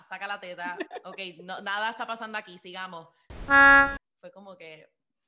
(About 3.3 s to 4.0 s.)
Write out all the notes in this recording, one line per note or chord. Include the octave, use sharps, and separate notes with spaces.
C#4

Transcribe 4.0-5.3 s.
Fue como que...